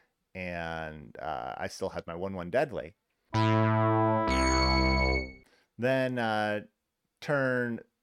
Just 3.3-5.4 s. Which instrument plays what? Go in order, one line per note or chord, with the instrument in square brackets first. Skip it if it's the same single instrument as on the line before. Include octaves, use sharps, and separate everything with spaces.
[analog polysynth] A2 [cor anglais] E4
[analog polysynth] C2 C#7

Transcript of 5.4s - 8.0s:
Then uh, turn